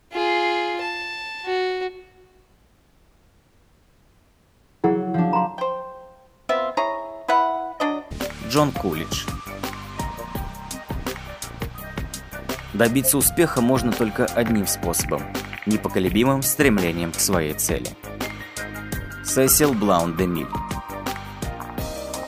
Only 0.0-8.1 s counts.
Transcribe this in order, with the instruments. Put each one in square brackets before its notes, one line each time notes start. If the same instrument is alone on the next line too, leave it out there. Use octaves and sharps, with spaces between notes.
[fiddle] F4 G#4
A5
F#4
[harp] F#3 [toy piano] E4 G#4 F#5
[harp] F3 D4
[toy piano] A#5 C6
[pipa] C5 G5
B3 C4 F4 E5
E4 G#4 C#5 A#5
E4 B4 E5 F#5
F#3 D4 D5 D#5